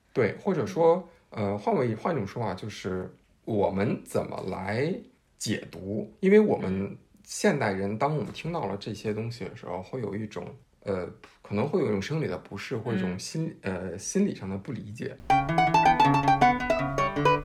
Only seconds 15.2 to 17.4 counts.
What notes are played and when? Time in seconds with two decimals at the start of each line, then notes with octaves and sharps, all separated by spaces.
15.30 C#3 G5
15.49 E3
15.58 F#5
15.67 E3
15.74 A5
15.85 B3 G5
16.00 A5
16.04 C#3
16.14 A5
16.23 C#3 G5
16.41 B3 F#5
16.60 B3
16.70 E5
16.79 C#3
16.98 G3 C#5
17.16 D3
17.25 B4